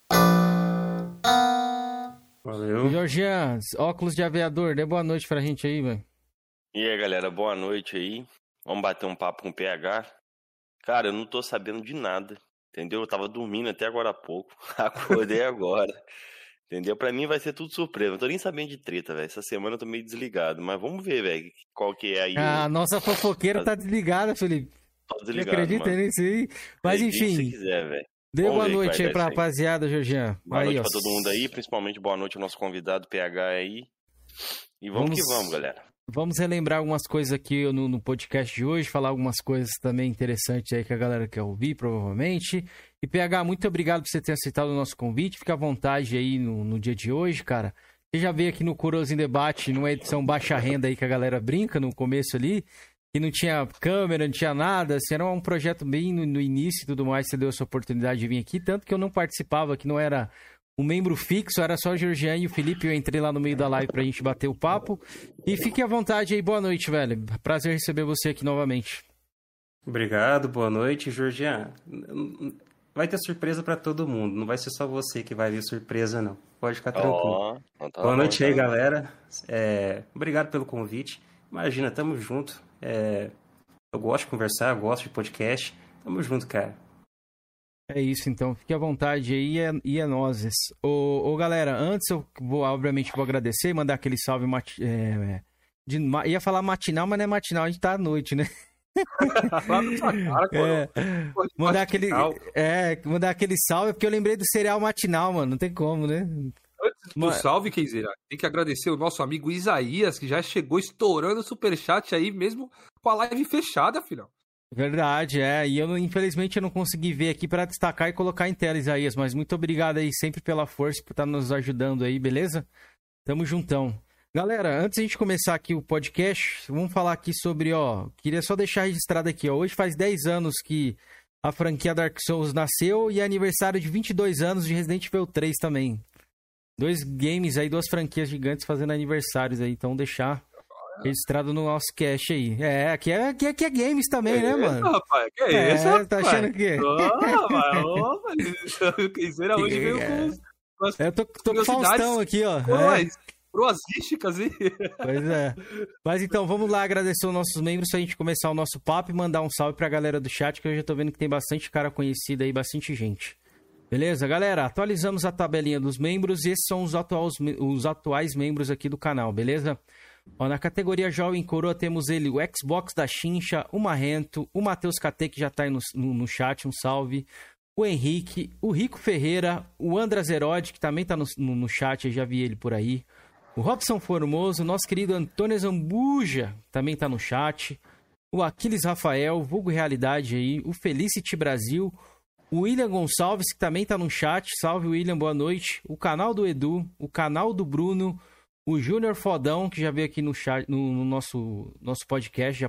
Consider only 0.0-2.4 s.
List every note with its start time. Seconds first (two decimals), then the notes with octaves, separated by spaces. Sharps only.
0.11 A#1 D4 B4 D6
1.24 A#3 B3